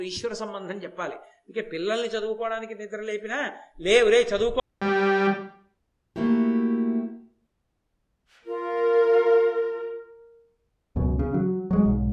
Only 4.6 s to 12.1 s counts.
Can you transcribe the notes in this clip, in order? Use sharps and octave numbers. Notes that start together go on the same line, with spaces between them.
G3
A3 A#3 E4 F#4 G4
F4 A#4
C#2 F#2 B2
C#3
F#3
F#3 G#3
B1 G#2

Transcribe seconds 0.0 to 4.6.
ఈశ్వర సంబంధం చెప్పాలి. ఇంకే పిల్లల్ని చదువుకోవడానికి నిద్ర లేపినా లేవు. రే చదువుకో